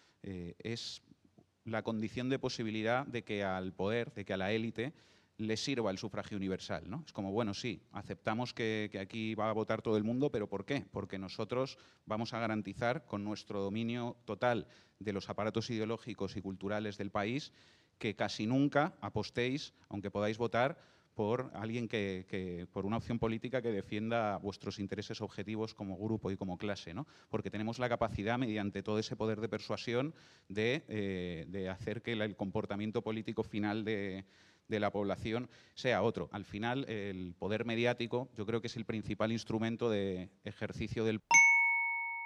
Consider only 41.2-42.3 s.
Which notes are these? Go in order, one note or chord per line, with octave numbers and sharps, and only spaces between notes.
A#5 C#7